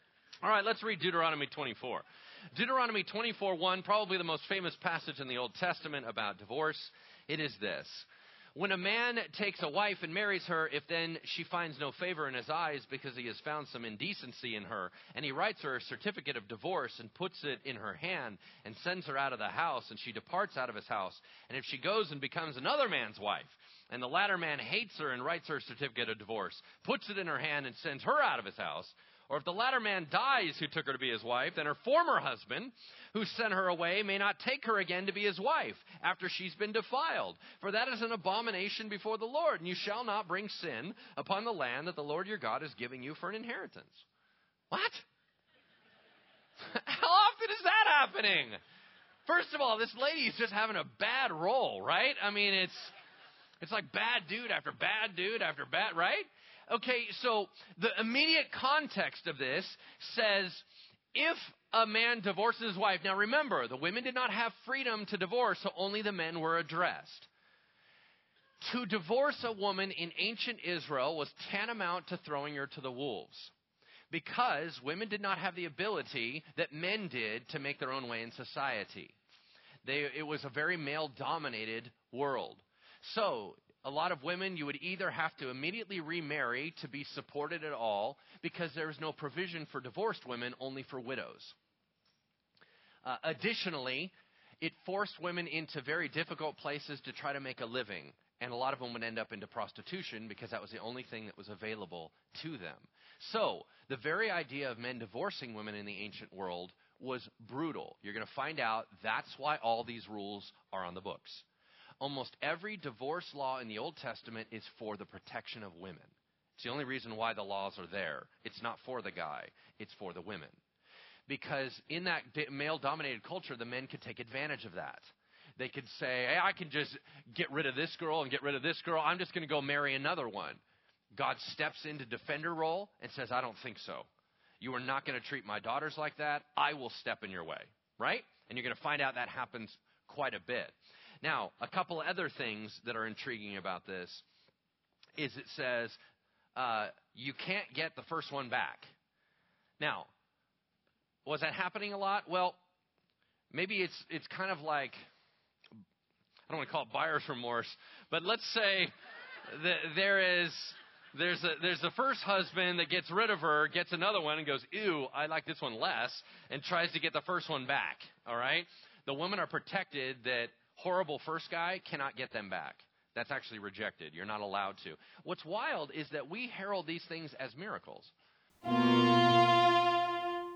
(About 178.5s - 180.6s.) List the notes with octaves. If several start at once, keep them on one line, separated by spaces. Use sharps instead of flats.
B2 A#3 F4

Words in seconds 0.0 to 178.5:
All right, let's read Deuteronomy 24. Deuteronomy 24 1, probably the most famous passage in the Old Testament about divorce. It is this when a man takes a wife and marries her, if then she finds no favor in his eyes because he has found some indecency in her, and he writes her a certificate of divorce and puts it in her hand and sends her out of the house, and she departs out of his house, and if she goes and becomes another man's wife, and the latter man hates her and writes her a certificate of divorce, puts it in her hand and sends her out of his house, Or if the latter man dies who took her to be his wife, then her former husband, who sent her away, may not take her again to be his wife after she's been defiled. For that is an abomination before the Lord, and you shall not bring sin upon the land that the Lord your God is giving you for an inheritance. What? How often is that happening? First of all, this lady is just having a bad roll, right? I mean, it's it's like bad dude after bad dude after bad, right? Okay, so the immediate context of this says if a man divorces his wife, now remember, the women did not have freedom to divorce, so only the men were addressed. To divorce a woman in ancient Israel was tantamount to throwing her to the wolves because women did not have the ability that men did to make their own way in society. They, it was a very male dominated world. So, a lot of women, you would either have to immediately remarry to be supported at all because there was no provision for divorced women, only for widows. Uh, additionally, it forced women into very difficult places to try to make a living. And a lot of them would end up into prostitution because that was the only thing that was available to them. So, the very idea of men divorcing women in the ancient world was brutal. You're going to find out that's why all these rules are on the books. Almost every divorce law in the Old Testament is for the protection of women. It's the only reason why the laws are there. It's not for the guy, it's for the women. Because in that male dominated culture, the men could take advantage of that. They could say, hey, I can just get rid of this girl and get rid of this girl. I'm just going to go marry another one. God steps into defender role and says, I don't think so. You are not going to treat my daughters like that. I will step in your way, right? And you're going to find out that happens quite a bit. Now, a couple other things that are intriguing about this is it says uh, you can't get the first one back. Now, was that happening a lot? Well, maybe it's it's kind of like I don't want to call it buyer's remorse, but let's say that there is there's a, there's the first husband that gets rid of her, gets another one, and goes, "Ew, I like this one less," and tries to get the first one back. All right, the women are protected that horrible first guy cannot get them back. That's actually rejected. You're not allowed to. What's wild is that we herald these things as miracles